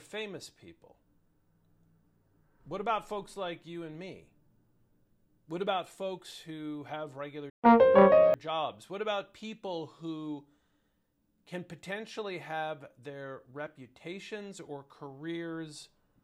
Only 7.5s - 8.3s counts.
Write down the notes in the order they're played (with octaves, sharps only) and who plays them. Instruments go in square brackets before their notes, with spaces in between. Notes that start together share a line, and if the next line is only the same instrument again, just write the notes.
[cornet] A#3 [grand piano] A#4
[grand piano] C5
[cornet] G3 [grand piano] C#5
[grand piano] D#5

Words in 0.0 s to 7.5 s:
famous people. What about folks like you and me? What about folks who have regular